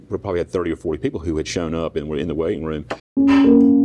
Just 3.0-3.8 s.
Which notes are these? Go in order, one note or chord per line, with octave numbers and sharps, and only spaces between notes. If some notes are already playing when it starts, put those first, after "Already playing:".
C#4
A#3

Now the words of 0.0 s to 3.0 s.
probably had thirty or forty people who had shown up and were in the waiting room.